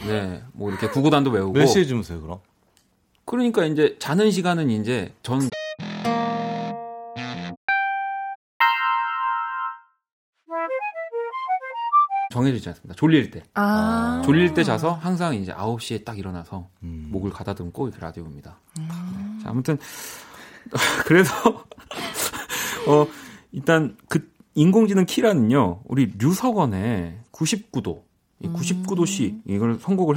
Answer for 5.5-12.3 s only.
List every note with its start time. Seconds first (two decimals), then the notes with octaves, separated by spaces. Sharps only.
5.53 D#5
5.79 E3 G#3
6.05 A#3
7.17 B2
7.34 F2
7.68 G5
8.60 A#5 C6 E6 F6 G6
10.48 E4
10.67 C5
10.80 G#5
10.93 E5
11.12 A#4
11.30 C6
11.47 F#5
11.59 C5
11.73 A#5
11.91 D6
12.08 G5